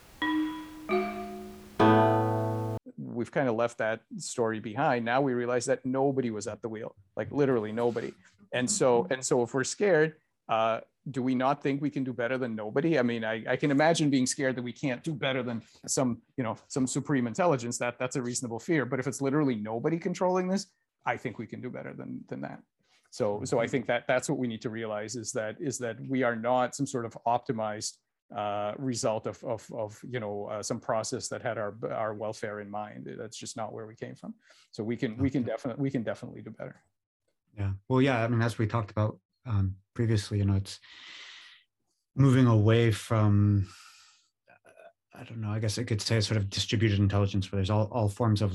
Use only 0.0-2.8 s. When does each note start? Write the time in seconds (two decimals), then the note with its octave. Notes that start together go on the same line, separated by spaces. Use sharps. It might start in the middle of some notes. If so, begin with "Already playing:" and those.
0.22 D#4
0.89 G#3 F#4 F5
1.79 A2 A3 B3